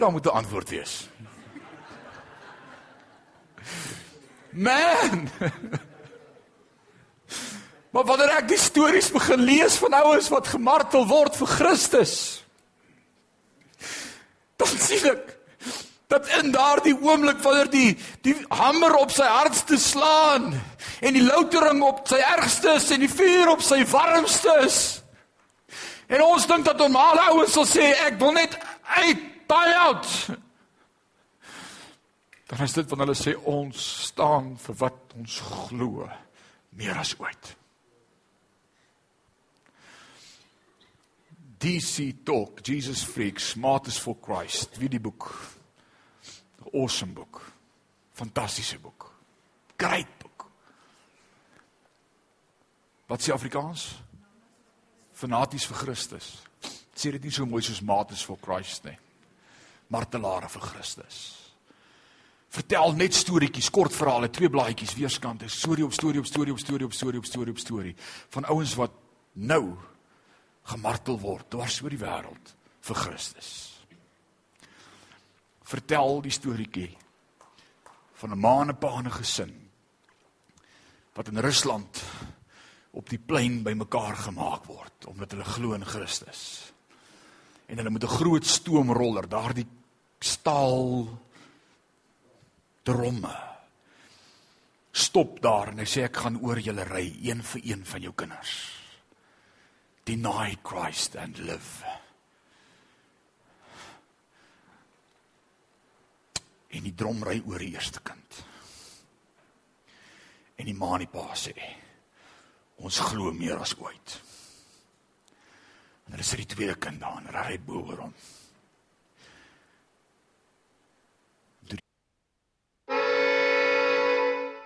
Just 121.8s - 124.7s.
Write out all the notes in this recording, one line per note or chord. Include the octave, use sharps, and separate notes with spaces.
C#4 A4 B4